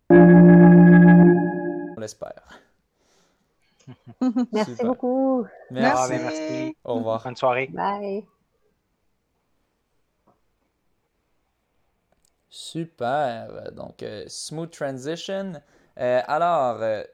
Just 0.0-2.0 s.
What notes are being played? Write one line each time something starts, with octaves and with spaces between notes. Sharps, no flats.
F3 D4 F4 G#5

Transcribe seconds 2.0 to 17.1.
l'espère. merci beaucoup. Merci. merci. Au revoir. Bonne soirée. Bye. Super. Donc, euh, smooth transition. Euh, alors, euh,